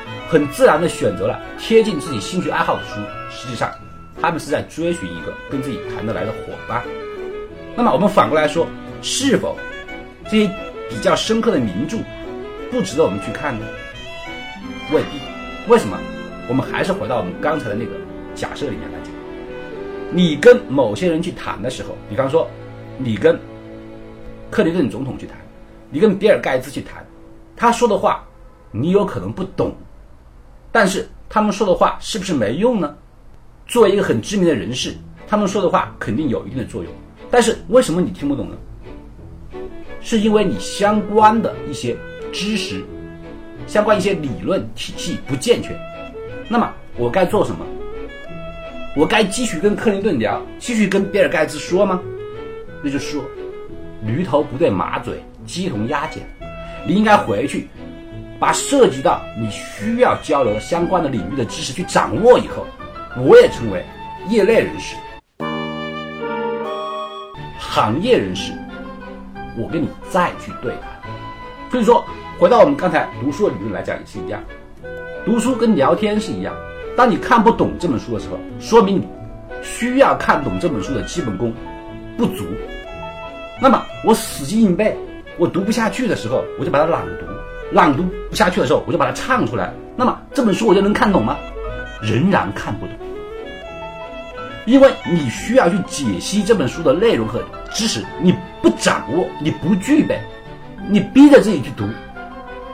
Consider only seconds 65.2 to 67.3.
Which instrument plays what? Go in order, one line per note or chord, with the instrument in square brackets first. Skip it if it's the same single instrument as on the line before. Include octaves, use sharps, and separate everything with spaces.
[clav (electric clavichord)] D#2 [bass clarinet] G4 [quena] D5
[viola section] A3 D4 A#4
[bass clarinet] G4 [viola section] D#5 [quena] C#6